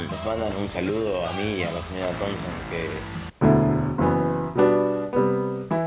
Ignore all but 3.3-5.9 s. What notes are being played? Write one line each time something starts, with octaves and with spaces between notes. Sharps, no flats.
E1 D2 D3 A3 E4
F#1 F#2 E3 B3
B2 G3 B3 D4 F#4
C3 G3 B3
E3 E4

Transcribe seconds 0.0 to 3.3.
Nos mandan un saludo a mí y a la señora Thompson que